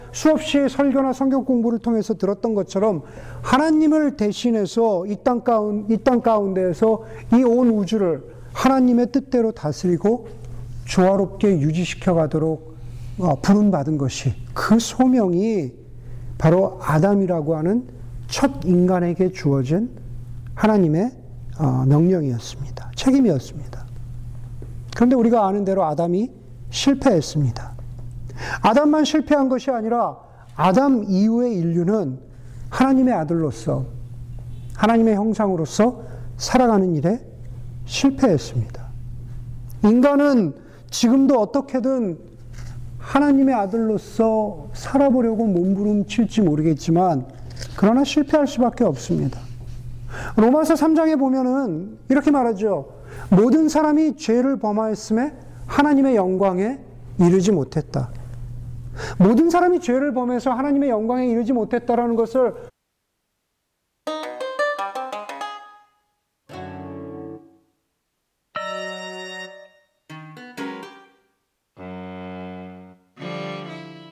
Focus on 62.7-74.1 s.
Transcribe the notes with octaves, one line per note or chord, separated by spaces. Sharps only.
D#4
B2
C5
D5
G3
C4
G#3
C#3
G#4
F#2 D3 C#4 E4 F#4
F#3 D5 D#5 A#5 E6 A#6
D#3
B3
F#3 G#3 C#4 G4 A#4 B4
G4
F#2
D3 F3 G3
E4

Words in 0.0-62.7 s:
수없이 설교나 성경 공부를 통해서 들었던 것처럼 하나님을 대신해서 이땅 가운, 이땅 가운데에서 이온 우주를 하나님의 뜻대로 다스리고 조화롭게 유지시켜 가도록 어, 부름 받은 것이 그 소명이 바로 아담이라고 하는 첫 인간에게 주어진 하나님의 어, 명령이었습니다. 책임이었습니다. 그런데 우리가 아는 대로 아담이 실패했습니다. 아담만 실패한 것이 아니라 아담 이후의 인류는 하나님의 아들로서 하나님의 형상으로서 살아가는 일에 실패했습니다. 인간은 지금도 어떻게든 하나님의 아들로서 살아보려고 몸부림칠지 모르겠지만 그러나 실패할 수밖에 없습니다. 로마서 3장에 보면은 이렇게 말하죠. 모든 사람이 죄를 범하였음에 하나님의 영광에 이르지 못했다. 모든 사람이 죄를 범해서 하나님의 영광에 이르지 못했다라는 것을